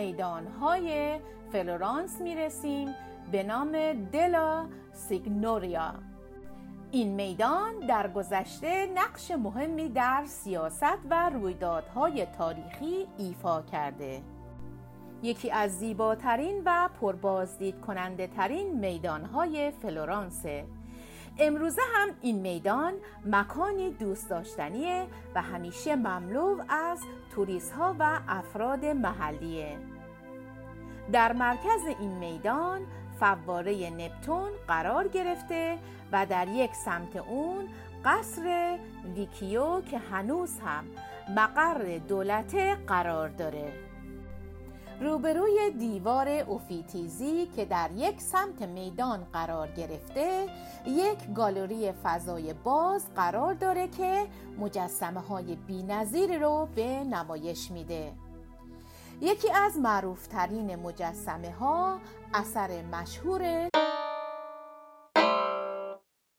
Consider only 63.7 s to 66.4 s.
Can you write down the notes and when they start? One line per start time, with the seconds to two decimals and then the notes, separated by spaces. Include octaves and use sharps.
63.74 D4 D#4
65.16 G3 A3 D#4 E4 C5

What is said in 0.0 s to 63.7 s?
میدانهای فلورانس می‌رسیم به نام دلا سیگنوریا. این میدان در گذشته نقش مهمی در سیاست و رویدادهای تاریخی ایفا کرده. یکی از زیباترین و پربازدید کننده ترین میدانهای فلورانسه. امروزه هم این میدان مکانی دوست داشتنیه و همیشه مملو از توریست ها و افراد محلیه. در مرکز این میدان فواره نپتون قرار گرفته و در یک سمت اون قصر ویکیو که هنوز هم مقر دولته قرار داره. روبروی دیوار اوفیتیزی که در یک سمت میدان قرار گرفته یک گالری فضای باز قرار داره که مجسمه های بی رو به نمایش میده. یکی از معروفترین مجسمه ها اثر مشهور